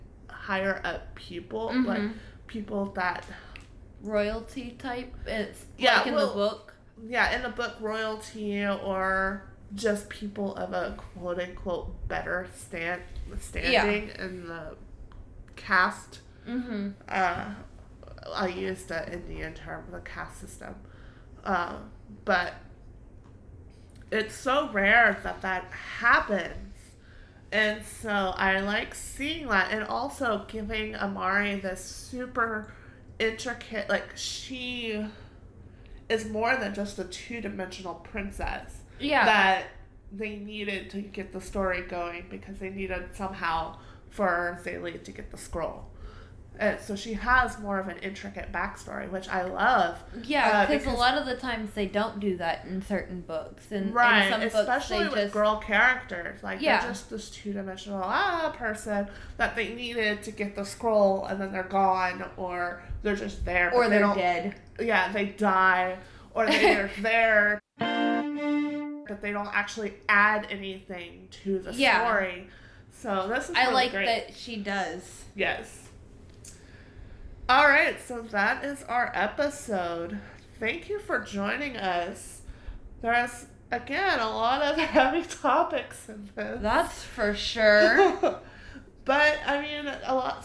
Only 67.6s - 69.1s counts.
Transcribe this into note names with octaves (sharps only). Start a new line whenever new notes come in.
A#3 D4 F4 C5
D4